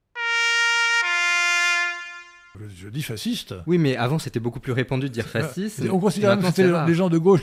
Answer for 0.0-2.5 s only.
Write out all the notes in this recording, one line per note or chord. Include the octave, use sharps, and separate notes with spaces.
A#4
F4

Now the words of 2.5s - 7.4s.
je, je dis fasciste. Oui, mais avant c'était beaucoup plus répandu de dire fascisme. On considérait que c'était les, gens de gauche